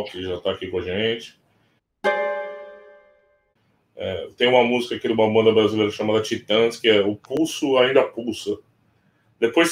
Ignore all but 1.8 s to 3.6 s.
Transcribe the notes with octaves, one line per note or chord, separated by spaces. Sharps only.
G#4 C5 D5